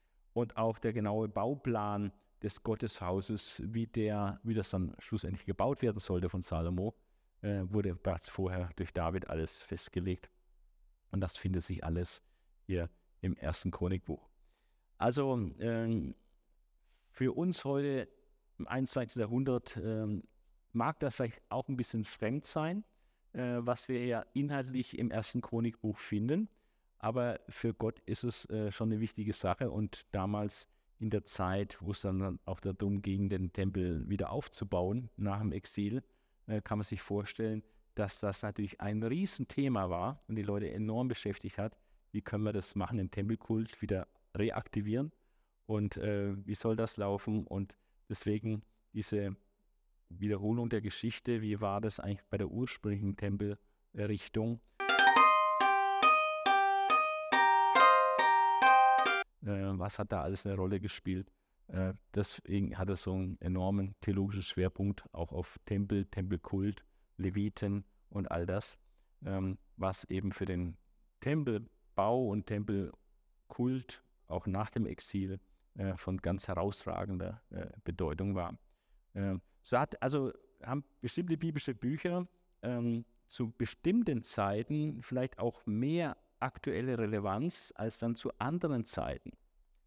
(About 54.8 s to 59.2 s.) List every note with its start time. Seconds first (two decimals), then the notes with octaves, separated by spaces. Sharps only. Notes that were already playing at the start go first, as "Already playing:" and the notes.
Already playing: G4
54.89 F5
54.99 G5
55.07 A#5
55.16 D#5 C6
55.60 G4
56.02 D#5
56.46 G4
56.90 D#5
57.32 G4 A#5
57.75 C5 D#5 F5
58.18 G4 A#5
58.62 C5 D#5 G5
58.98 D#5
59.05 G4 F5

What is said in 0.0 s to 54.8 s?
Und auch der genaue Bauplan des Gotteshauses, wie, der, wie das dann schlussendlich gebaut werden sollte von Salomo, äh, wurde bereits vorher durch David alles festgelegt. Und das findet sich alles hier im ersten Chronikbuch. Also äh, für uns heute im 21. Jahrhundert äh, mag das vielleicht auch ein bisschen fremd sein, äh, was wir ja inhaltlich im ersten Chronikbuch finden. Aber für Gott ist es äh, schon eine wichtige Sache und damals in der Zeit, wo es dann auch darum ging, den Tempel wieder aufzubauen nach dem Exil, äh, kann man sich vorstellen, dass das natürlich ein Riesenthema war und die Leute enorm beschäftigt hat. Wie können wir das machen, den Tempelkult wieder reaktivieren und äh, wie soll das laufen? Und deswegen diese Wiederholung der Geschichte, wie war das eigentlich bei der ursprünglichen Tempelrichtung?